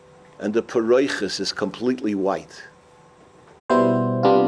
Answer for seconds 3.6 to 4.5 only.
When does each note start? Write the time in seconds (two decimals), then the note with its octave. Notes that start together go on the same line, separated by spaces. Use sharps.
3.70 B2 G3 B3 E4 C5
4.23 C3 G3 B3 D4 F4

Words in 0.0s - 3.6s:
and the Paroiches is completely white.